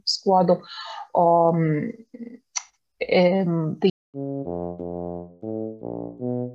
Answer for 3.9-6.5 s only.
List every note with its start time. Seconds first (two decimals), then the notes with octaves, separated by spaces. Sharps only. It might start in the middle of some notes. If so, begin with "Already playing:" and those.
4.15 C#3
4.45 F2
4.79 F2
5.42 A2
5.82 A#1
6.20 B2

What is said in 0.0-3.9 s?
skuodų. O tai